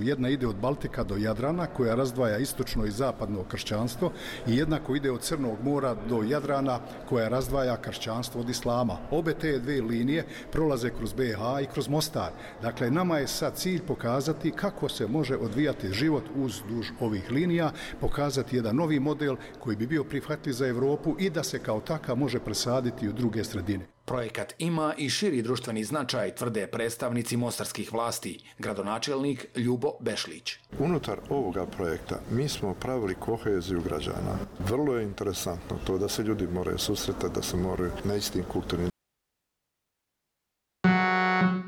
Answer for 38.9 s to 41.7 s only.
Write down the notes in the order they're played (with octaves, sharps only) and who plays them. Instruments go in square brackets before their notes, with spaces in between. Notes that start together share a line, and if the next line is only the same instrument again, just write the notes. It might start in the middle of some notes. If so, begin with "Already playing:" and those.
[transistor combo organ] F#3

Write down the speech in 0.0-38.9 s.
Jedna ide od Baltika do Jadrana koja razdvaja istočno i zapadno kršćanstvo i jedna koja ide od Crnog mora do Jadrana koja razdvaja kršćanstvo od Islama. Obe te dvije linije prolaze kroz BH i kroz Mostar. Dakle, nama je sad cilj pokazati kako se može odvijati život uz duž ovih linija, pokazati jedan novi model koji bi bio prihvatljiv za Evropu i da se kao takav može presaditi u druge sredine. Projekat ima i širi društveni značaj, tvrde predstavnici mostarskih vlasti, gradonačelnik Ljubo Bešlić. Unutar ovoga projekta mi smo pravili koheziju građana. Vrlo je interesantno to da se ljudi moraju susretati, da se moraju na istim kulturnim